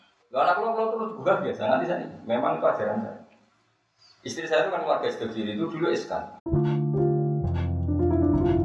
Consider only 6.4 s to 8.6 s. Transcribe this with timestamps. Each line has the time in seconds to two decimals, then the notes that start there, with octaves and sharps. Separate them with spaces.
6.46 E4
6.52 D2 D3 A3 D4 F4
6.93 G4
6.98 F4
7.44 F2 C3 E3
7.88 D4
7.99 F4
8.10 E4
8.22 D4
8.33 G1 F2 C3 G3 E4
8.41 F4
8.49 E4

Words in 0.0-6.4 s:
Gak anak lo terus juga biasa nanti. Memang itu ajaran saya. Istri saya itu kan keluarga Istri itu dulu iskan.